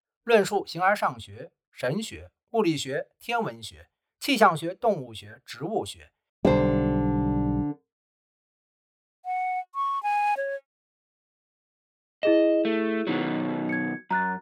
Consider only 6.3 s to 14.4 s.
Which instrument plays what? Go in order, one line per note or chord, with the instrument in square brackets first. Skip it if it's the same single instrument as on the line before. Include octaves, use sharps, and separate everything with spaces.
[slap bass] B1 G3 [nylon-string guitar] D3 C5
[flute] F#5
C#6
G#5
C#5
[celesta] E4 G#4 E7 [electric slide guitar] D#5
[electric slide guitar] A3
B2 D#3 F#3
[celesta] G#6 C#7
[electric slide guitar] F#2 [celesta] A#5 F#6 A6